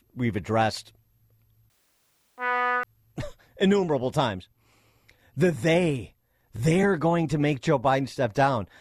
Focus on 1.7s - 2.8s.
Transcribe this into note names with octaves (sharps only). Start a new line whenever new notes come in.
B3